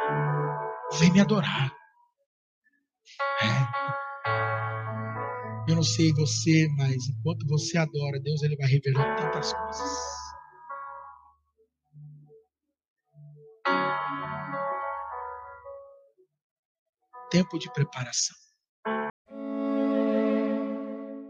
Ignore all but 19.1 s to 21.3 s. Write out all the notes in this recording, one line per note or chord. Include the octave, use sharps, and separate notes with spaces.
A3 C#4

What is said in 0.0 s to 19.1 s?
Vem me adorar. É. Eu não sei você, mas enquanto você adora, Deus ele vai revelando tantas coisas. Tempo de preparação.